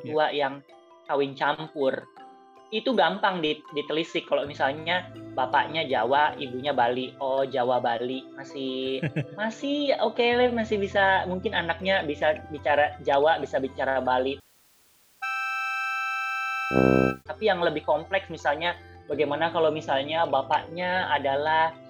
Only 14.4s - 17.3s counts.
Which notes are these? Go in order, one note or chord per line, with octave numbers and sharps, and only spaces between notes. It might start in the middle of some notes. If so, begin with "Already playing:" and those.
G5 E6
C2